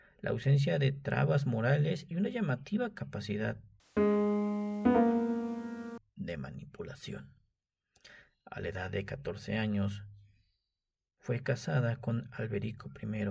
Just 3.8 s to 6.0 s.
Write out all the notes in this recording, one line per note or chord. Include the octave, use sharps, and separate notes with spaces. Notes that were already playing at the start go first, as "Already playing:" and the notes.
G#3
B3
A#3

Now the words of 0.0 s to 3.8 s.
la ausencia de trabas morales y una llamativa capacidad